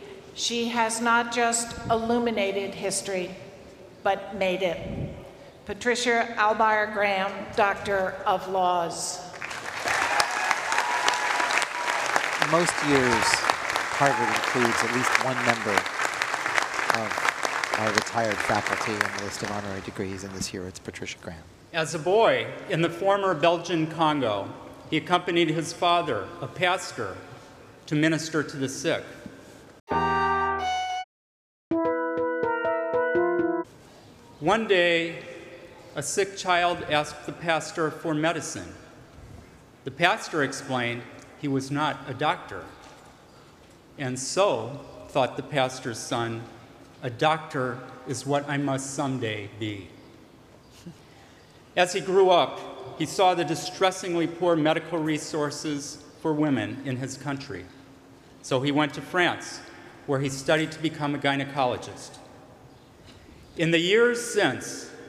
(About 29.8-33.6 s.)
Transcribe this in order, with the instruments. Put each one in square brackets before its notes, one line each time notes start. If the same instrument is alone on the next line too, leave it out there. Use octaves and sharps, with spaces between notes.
[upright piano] E2 [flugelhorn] G4 [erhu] A#5
[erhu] F#5
[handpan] E4
B4
B4
A#4
E5
B4
F4
E4